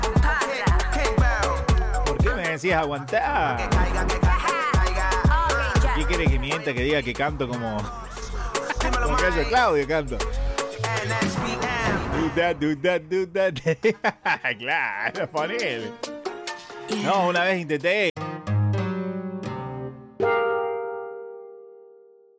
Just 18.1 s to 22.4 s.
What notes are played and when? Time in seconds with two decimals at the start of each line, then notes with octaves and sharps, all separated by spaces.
18.17 D#3 F3
18.47 G#2
18.73 F#3 G3
19.43 D2 C3
20.20 G4 G#4 A#4 F5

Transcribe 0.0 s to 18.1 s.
¿Por qué me decías aguantar? ¿Qué quiere que mienta, que diga que canto como... Claudio canto. Do that, do that, do that. claro, ponele. No, una vez intenté